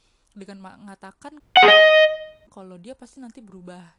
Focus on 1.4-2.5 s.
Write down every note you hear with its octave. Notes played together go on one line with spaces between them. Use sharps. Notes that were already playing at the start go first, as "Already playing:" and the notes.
F#5
G#4
D#5